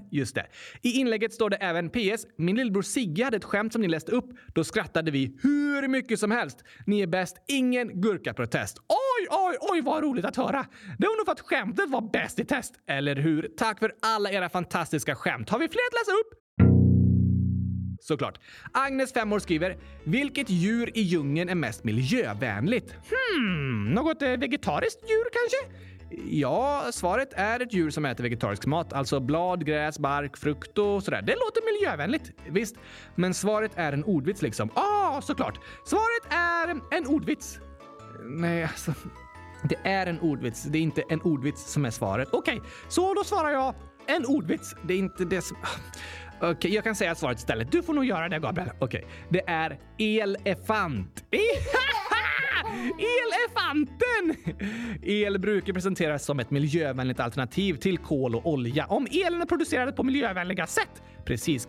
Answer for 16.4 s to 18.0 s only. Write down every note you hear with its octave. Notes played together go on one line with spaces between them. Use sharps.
F#2 B2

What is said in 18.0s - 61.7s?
Såklart. Agnes, 5 år, skriver “Vilket djur i djungeln är mest miljövänligt?” Hmm, något eh, vegetariskt djur kanske? Ja, svaret är ett djur som äter vegetarisk mat, alltså blad, gräs, bark, frukt och sådär. Det låter miljövänligt. Visst, men svaret är en ordvits liksom. Ja, ah, såklart. Svaret är en ordvits. Nej, alltså. Det är en ordvits. Det är inte en ordvits som är svaret. Okej, okay, så då svarar jag en ordvits. Det är inte det som... Ah, okej, okay, jag kan säga svaret istället. Du får nog göra det, Gabriel. Okej, okay. det är elefant. Elefanten! El brukar presenteras som ett miljövänligt alternativ till kol och olja om elen är producerad på miljövänliga sätt. Precis.